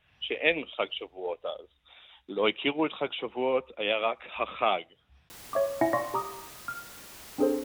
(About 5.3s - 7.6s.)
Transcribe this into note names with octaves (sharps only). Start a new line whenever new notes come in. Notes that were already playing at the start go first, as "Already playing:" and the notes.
C#5 E5 C#6 D6
E4 E5 F#5 G#5 A#6 C#7
D5 F5 C6 C#6 A#6
G4 A#5 D6 D#6
F6
C4 D4 G#4 A4 C5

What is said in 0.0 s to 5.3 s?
שאין חג שבועות אז. לא הכירו את חג שבועות, היה רק החג.